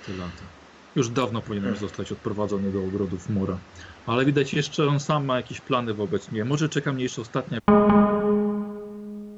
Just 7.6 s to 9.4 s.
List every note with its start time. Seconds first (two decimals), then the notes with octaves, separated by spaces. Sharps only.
7.68 G#3
7.90 G#3